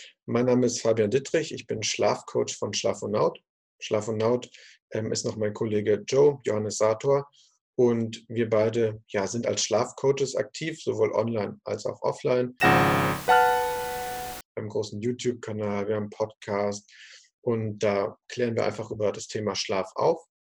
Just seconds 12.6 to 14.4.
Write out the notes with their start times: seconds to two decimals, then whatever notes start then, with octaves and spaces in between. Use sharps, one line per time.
12.61 G#1 C#3 F3 F#5 A#6 E7
13.28 B4 F#5 A5 F6 F#6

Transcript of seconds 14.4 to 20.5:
Wir haben einen großen YouTube-Kanal, wir haben einen Podcast. Und da klären wir einfach über das Thema Schlaf auf.